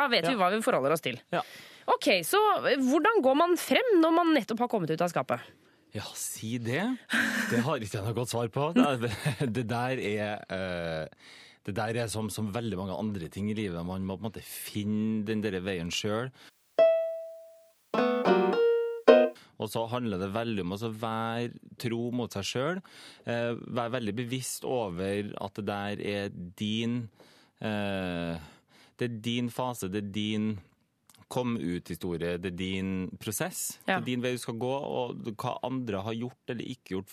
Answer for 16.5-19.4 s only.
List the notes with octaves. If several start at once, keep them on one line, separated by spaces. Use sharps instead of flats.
E5
A3 B3
F#3 G3 A#3 F4 F#4
A#4
B3 F4 A#4 C5 D#5